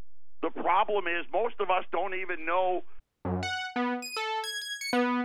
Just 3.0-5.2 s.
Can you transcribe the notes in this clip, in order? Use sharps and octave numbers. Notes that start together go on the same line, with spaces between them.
F#2
F#5
B3
D#7
A4
G#6
G#6
C#7
B3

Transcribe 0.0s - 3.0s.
The problem is most of us don't even know